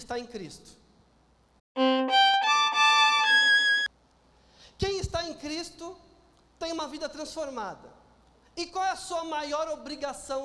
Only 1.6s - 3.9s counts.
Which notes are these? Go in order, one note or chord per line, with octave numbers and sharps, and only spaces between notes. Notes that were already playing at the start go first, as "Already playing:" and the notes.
C4
G5
A5 D6
A5 D6
G#6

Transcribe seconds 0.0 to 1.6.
está em Cristo.